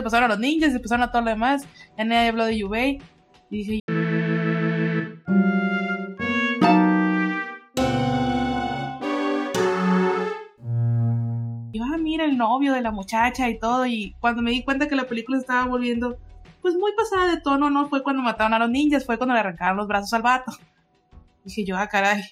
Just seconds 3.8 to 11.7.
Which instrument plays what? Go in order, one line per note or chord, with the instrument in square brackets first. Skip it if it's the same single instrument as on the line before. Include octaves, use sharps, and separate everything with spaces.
[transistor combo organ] E3 A3
[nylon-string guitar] F#3 G3 F4 [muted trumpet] F5
[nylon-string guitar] A#3 B3 [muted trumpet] C#5
[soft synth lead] F#3 [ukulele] D#4 F5 A5 [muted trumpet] G4
[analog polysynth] C#2 A#2 F#5 [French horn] B3 [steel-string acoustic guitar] C4
[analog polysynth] B3 G4 C#5 [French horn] D4
[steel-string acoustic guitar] F#2 [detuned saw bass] F#3 [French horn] F#4 [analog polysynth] G#4 A4
[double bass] A#2